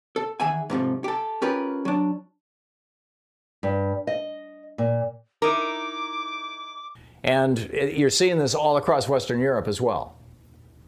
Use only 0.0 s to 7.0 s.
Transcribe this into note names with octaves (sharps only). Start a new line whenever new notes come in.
A4
D#3 E3 G#4 E5 F#5 G#5
G#2 C3 F3 A3
G4 A4
C#4 F4 G4 G#4 A#4 B4
F#3 D4
G2
D#5
A#2
D#4 E4 A#4 D6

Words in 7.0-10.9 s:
and you're seeing this all across Western Europe as well.